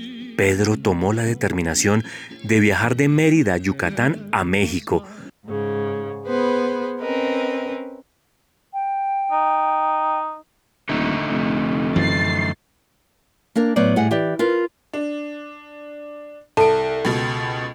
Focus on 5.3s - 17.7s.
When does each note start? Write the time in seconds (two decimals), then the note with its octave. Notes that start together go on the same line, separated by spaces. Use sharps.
5.46 G#2 C#3
6.26 B3 G#4 B4 C5
7.00 C4 C#4 A#4 B4 D#5
8.74 G5
9.32 D#4
10.89 D#1 D3 A3 D#4
11.30 F1
11.96 F#2 E3 F3 A6 C7
13.56 A#3 D4 A#4
13.76 A2 F#3 B3 C5 D5
13.96 A2 G3 G#4 F#5
14.11 E3 G4 D5
14.39 F4 A#4 B4
14.93 D4
16.57 C2 A4 A5 D7
17.05 C#2 B2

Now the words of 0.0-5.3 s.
Pedro tomó la determinación de viajar de Mérida, Yucatán, a México